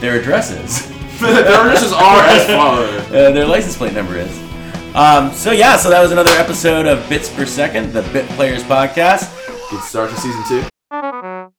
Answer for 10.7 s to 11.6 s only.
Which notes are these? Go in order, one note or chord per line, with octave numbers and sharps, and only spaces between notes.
D4
C#4
B3
F#3